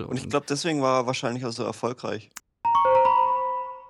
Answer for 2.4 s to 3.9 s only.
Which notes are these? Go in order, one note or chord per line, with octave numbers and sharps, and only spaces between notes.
A#5
C#6
C5
A#5
B5